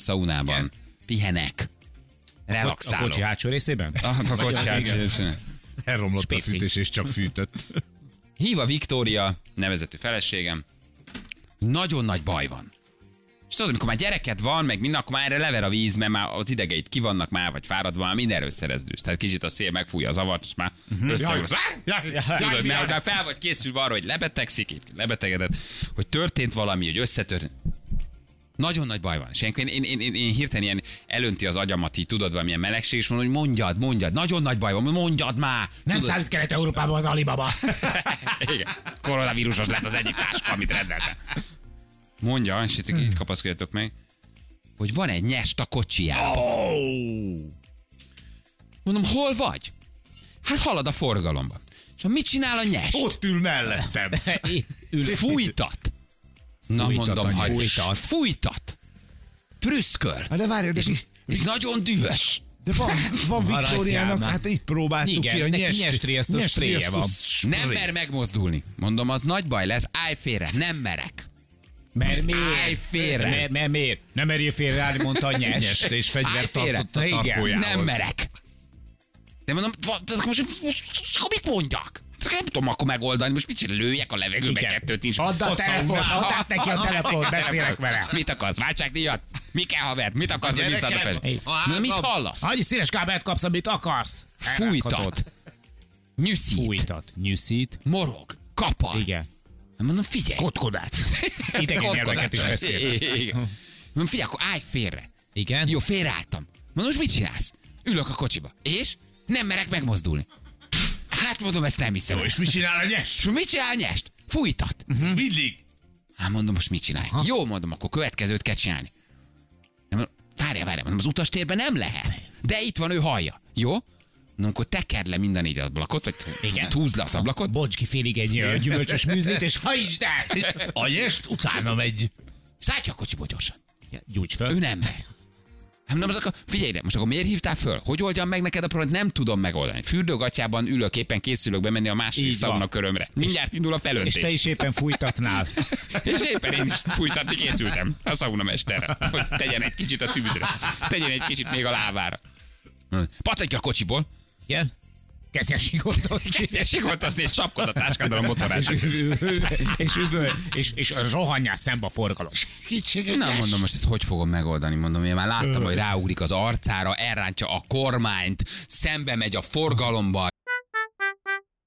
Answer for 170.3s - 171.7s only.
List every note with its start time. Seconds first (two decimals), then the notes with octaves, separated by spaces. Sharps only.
170.48 B4
170.75 A4
171.01 G4
171.27 G4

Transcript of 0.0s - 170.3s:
szaunában, Igen. pihenek, A relaxálok. kocsi hátsó részében? A, a kocsi hátsó- Elromlott a Spéci. fűtés, és csak fűtött. Hív a Viktória, nevezetű feleségem, nagyon nagy baj van. És tudod, amikor már gyereked van, meg minden, akkor már erre lever a víz, mert már az idegeit ki vannak már, vagy fáradva, már mindenről szerezdős. Tehát kicsit a szél megfújja a zavart, és már uh-huh. Jaj, jaj, Tudod, mert már fel vagy készülve arra, hogy lebetegszik, itt lebetegedett, hogy történt valami, hogy összetört. Nagyon nagy baj van. És ilyenkor én, én, én, én, hirtelen ilyen elönti az agyamat, így tudod, valamilyen melegség, és mondom, hogy mondjad, mondjad, nagyon nagy baj van, mondjad már. Nem Tudod? szállít Kelet-Európába az Alibaba. Igen. Koronavírusos lett az egyik táska, amit rendelte. Mondja, és itt így kapaszkodjatok meg, hogy van egy nyest a kocsijában. Mondom, hol vagy? Hát halad a forgalomban. És mit csinál a nyest? Ott ül mellettem. Ül- Fújtat. Na Fújtat mondom, hogy fújtat. Fújtat. Prüszköl. Hát De várjál, de, És, és nagyon dühös. de van, van Viktóriának, hát itt próbáltuk Igen, ki a neki nyest, nyesriasztó spréje van. Nem mer megmozdulni. Mondom, az nagy baj lesz. Állj félre, nem merek. Mert Állj miért? félre. Mert, mert miért? Nem merjél félreállni, mondta a nyes. Nyest és Állj fegyver félre. tartott a tarkójához. Nem merek. De mondom, akkor most, most akkor mit mondjak? Csak Nem tudom akkor megoldani, most mit csinál, lőjek a levegőbe, Igen. kettőt nincs. Add a szaunában. add át neki a telefont, beszélek vele. Mit akarsz? Váltságdíjat? Mi kell haver? Mit akarsz, hogy visszaad a fel? Hey. Na, mit hallasz? Annyi színes kábelt kapsz, amit akarsz. Fújtat. Nyűszít. Fújtat. Nyűszít. Morog. Kapal. Igen. Mondom, figyelj. Kotkodát. Idegen nyelveket is beszél. Igen. Mondom, figyelj, akkor állj félre. Igen? Jó, félreálltam. Mondom, most mit csinálsz? Ülök a kocsiba. És? Nem merek megmozdulni. Hát mondom, ezt nem hiszem. Jó, és mit csinál a nyest? És mit csinál a nyest? Fújtat. Mindig. Hát mondom, most mit csinálj? Jó, mondom, akkor következőt kell csinálni. Nem, várjál, várjál, mondom, az utastérben nem lehet. De itt van, ő hallja. Jó? Mondom, akkor tekerd le minden az ablakot, vagy Igen. húzd le az ablakot. Bonts ki félig egy gyümölcsös műzlit, és hajtsd el! A nyest utána megy. Szállj a kocsiból gyorsan. Ja, Gyújts föl. Ő nem mondom, az akkor, figyelj ide, most akkor miért hívtál föl? Hogy oldjam meg neked a problémát? Nem tudom megoldani. Fürdőgatjában ülök, éppen készülök bemenni a van. szauna körömre. Mindjárt indul a És felöntés. te is éppen fújtatnál. És éppen én is fújtatni készültem a szaunamesterre, hogy tegyen egy kicsit a tűzre, tegyen egy kicsit még a lávára. Patakj a kocsiból, Igen? Kezdj el sikoltozni. kezdj el sikoltozni, és csapkod a táskáddal a motorás. És, üvöl, és, és rohanjál szembe a forgalom. Nem mondom, most ezt hogy fogom megoldani, mondom, én már láttam, hogy ráugrik az arcára, elrántja a kormányt, szembe megy a forgalomba,